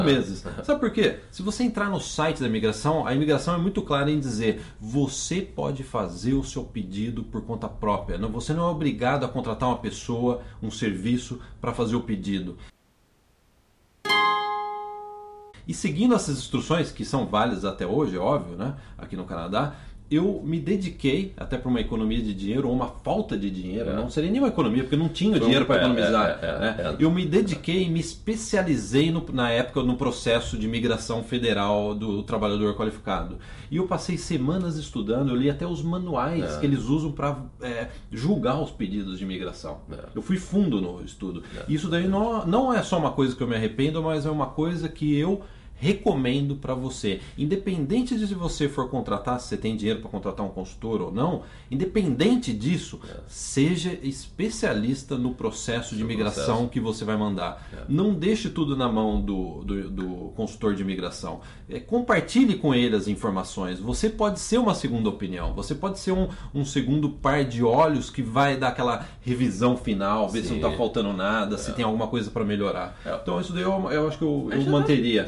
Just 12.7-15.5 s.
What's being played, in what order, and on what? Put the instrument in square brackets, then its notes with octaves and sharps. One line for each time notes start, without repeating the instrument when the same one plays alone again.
[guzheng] G#4 C6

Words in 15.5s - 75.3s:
E seguindo essas instruções, que são válidas até hoje, é óbvio, né? Aqui no Canadá, eu me dediquei, até para uma economia de dinheiro ou uma falta de dinheiro, É. não seria nem uma economia, porque eu não tinha Foi dinheiro para é, economizar. é, é, né? é. Eu me dediquei e me especializei no- na época no processo de migração federal do trabalhador qualificado. E eu passei semanas estudando, eu li até os manuais É. que eles usam para julgar os pedidos de imigração. É. Eu fui fundo no estudo. Isso daí não, não é só uma coisa que eu me arrependo, mas é uma coisa que eu recomendo para você. Independente de se você for contratar, se você tem dinheiro para contratar um consultor ou não, independente disso, seja especialista no processo de imigração que você vai mandar. É. Não deixe tudo na mão do, do, do consultor de imigração. É, compartilhe com ele as informações. Você pode ser uma segunda opinião. Você pode ser um, um segundo par de olhos que vai dar aquela revisão final, ver se não Sim. está faltando nada, se É. tem alguma coisa para melhorar. É. Então isso daí eu, eu acho que eu, eu manteria.